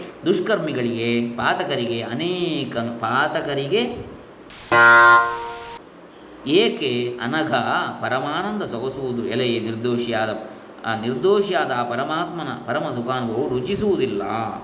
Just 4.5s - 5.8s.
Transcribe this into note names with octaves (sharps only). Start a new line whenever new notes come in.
A#2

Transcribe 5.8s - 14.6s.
ಏಕೆ ಅನಘ ಪರಮಾನಂದ ಸೊಗಸುವುದು ಎಲೆಯೇ ನಿರ್ದೋಷಿಯಾದ, ಆ ನಿರ್ದೋಷಿಯಾದ ಆ ಪರಮಾತ್ಮನ ಪರಮ ಸುಖಾನುಭವವು ರುಚಿಸುವುದಿಲ್ಲ